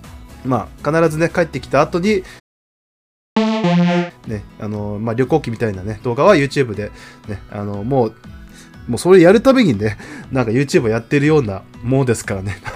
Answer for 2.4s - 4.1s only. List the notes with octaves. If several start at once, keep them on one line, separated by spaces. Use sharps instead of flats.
A3
F3
F3